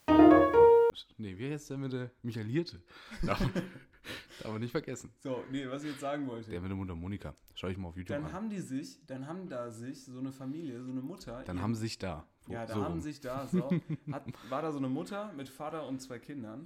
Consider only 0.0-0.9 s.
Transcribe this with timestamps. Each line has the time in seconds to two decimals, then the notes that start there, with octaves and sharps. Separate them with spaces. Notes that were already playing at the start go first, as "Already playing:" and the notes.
0.08 D#4
0.19 F4
0.31 C#5
0.53 A#4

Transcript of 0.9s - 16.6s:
Nee, wie heißt der mit der Michael Man nicht vergessen. So, nee, was ich jetzt sagen wollte. Der mit der Mundharmonika. Schau ich mal auf YouTube dann an. haben die sich, dann haben da sich so eine Familie, so eine Mutter. Dann haben sie sich da. Ja, da so haben rum. sich da so, hat, war da so eine Mutter mit Vater und zwei Kindern.